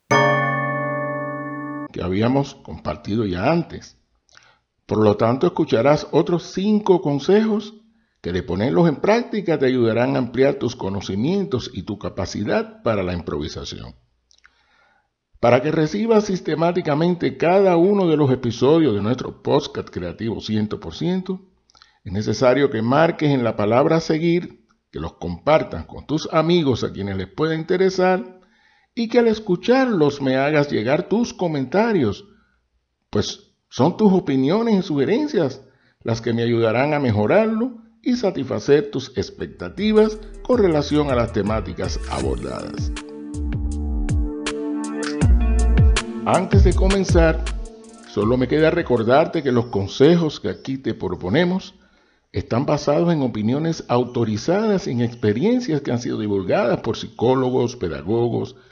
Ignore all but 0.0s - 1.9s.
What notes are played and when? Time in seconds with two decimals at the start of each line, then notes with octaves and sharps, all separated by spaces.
0.11 C#3 A#3 D4 G5 C#6 A6 C#7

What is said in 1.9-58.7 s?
que habíamos compartido ya antes. Por lo tanto, escucharás otros cinco consejos que de ponerlos en práctica te ayudarán a ampliar tus conocimientos y tu capacidad para la improvisación. Para que recibas sistemáticamente cada uno de los episodios de nuestro podcast creativo 100%, es necesario que marques en la palabra seguir, que los compartas con tus amigos a quienes les pueda interesar y que al escucharlos me hagas llegar tus comentarios, pues son tus opiniones y sugerencias las que me ayudarán a mejorarlo y satisfacer tus expectativas con relación a las temáticas abordadas. Antes de comenzar, solo me queda recordarte que los consejos que aquí te proponemos están basados en opiniones autorizadas en experiencias que han sido divulgadas por psicólogos, pedagogos,